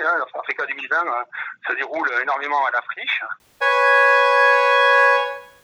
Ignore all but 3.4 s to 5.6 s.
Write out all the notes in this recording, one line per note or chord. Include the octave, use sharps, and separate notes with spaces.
B4 C#5 G#5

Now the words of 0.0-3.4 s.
Hein, Africa 2020 euh, ça déroule énormément à la friche.